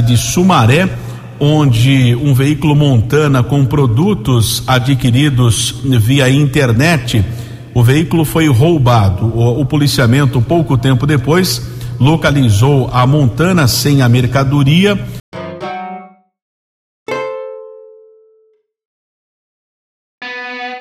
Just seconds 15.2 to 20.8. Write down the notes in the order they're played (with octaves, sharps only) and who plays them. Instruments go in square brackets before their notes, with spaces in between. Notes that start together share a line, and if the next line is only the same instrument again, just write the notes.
[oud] F#2 E3 F3
F#3 G3 F#4
[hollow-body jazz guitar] A4 C5
[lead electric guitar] B3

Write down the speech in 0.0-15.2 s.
de Sumaré, onde um veículo montana com produtos adquiridos via internet, o veículo foi roubado. O, o policiamento, pouco tempo depois, localizou a montana sem a mercadoria,